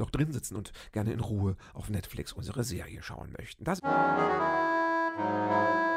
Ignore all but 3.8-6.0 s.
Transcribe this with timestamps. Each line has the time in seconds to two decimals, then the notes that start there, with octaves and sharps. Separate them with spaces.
3.83 E2 D#3 F#3 C#4
4.17 G#4
4.28 F#4
4.38 E4
5.16 G#2 F#3 D#4
5.49 E4